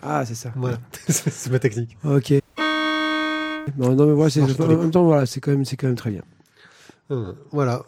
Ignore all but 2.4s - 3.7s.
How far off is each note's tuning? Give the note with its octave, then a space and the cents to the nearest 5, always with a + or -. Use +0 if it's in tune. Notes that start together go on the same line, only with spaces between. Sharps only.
D#4 -5 C#6 +5